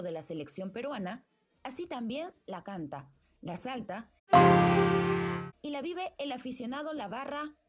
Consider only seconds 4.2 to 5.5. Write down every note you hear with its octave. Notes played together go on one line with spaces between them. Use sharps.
F2 G#2 C#3 F3 G4 F5 C6